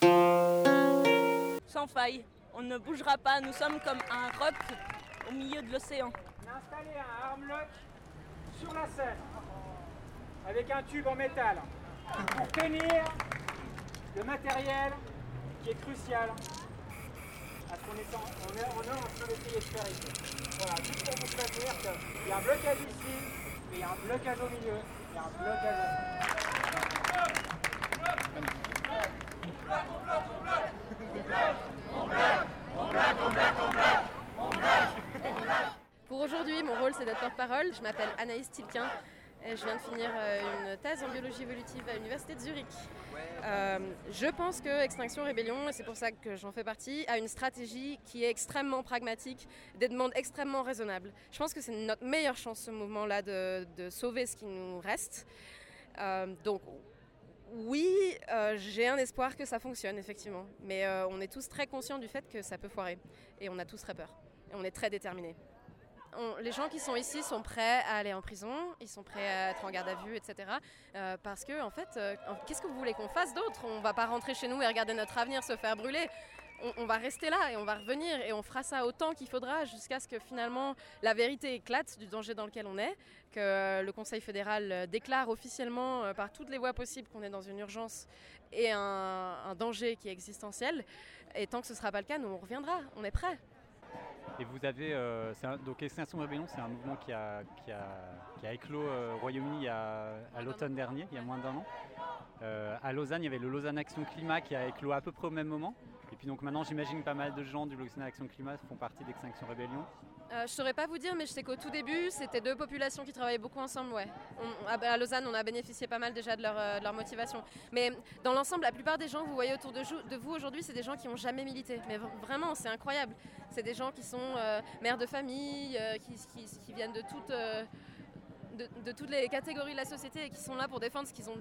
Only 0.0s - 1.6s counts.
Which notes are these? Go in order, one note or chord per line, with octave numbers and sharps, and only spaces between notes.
F3
C#4
A#4